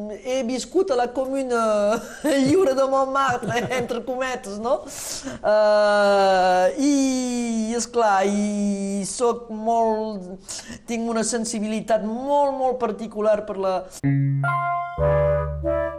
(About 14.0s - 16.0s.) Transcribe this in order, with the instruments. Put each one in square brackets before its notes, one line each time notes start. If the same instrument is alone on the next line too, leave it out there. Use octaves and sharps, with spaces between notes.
[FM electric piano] C#3
F5 C6
[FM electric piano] D2 [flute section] G#4 B4 D5
[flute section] E4 D5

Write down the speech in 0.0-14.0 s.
he viscut a la comuna lliure de Montmartre, entre cometes, no? Uh, I, és clar, i soc molt... tinc una sensibilitat molt, molt particular per la,